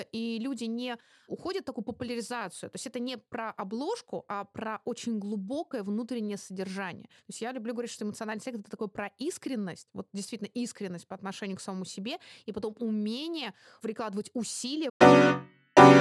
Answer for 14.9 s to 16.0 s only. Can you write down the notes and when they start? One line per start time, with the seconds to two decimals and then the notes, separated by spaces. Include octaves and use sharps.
15.01 C#3 F#3 B3 D4
15.77 C#3 F#3 B3 D4 G4 B4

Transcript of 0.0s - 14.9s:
и люди не уходят в такую популяризацию. То есть это не про обложку, а про очень глубокое внутреннее содержание. То есть я люблю говорить, что эмоциональный секс— это такое про искренность, вот действительно искренность по отношению к самому себе, и потом умение прикладывать усилия